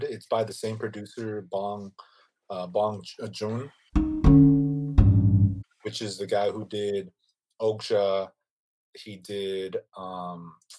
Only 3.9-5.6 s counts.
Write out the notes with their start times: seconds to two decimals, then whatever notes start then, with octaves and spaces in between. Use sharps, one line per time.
3.96 D#4
4.24 D3 C#4
4.98 A1 G2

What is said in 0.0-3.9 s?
It's by the same producer bong uh, bong joon